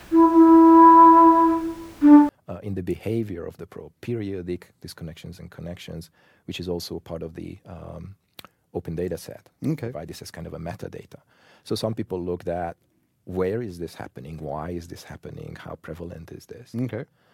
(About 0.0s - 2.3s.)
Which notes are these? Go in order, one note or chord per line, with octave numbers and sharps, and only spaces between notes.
E4
E4
D4